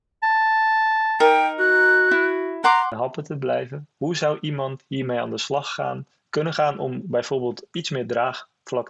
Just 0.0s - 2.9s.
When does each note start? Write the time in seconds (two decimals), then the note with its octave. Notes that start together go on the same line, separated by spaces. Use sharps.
0.23 A5
1.20 D#4 A#4 G5
1.59 F#4 F#6
2.11 E4
2.64 F#5 A#5 C6 D6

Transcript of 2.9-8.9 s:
happen te blijven, hoe zou iemand hiermee aan de slag gaan, kunnen gaan om bijvoorbeeld iets meer draagvlak